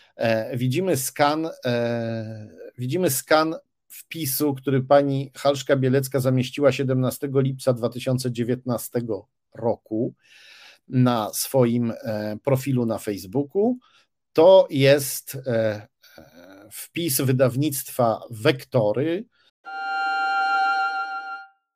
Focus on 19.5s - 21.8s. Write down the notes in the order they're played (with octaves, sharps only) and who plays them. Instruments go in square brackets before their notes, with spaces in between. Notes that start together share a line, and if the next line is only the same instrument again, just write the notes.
[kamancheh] G5 F6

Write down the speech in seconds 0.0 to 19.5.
widzimy skan, widzimy skan wpisu, który pani Halszka Bielecka zamieściła 17 lipca 2019 roku na swoim profilu na Facebooku to jest e, e, wpis wydawnictwa Wektory,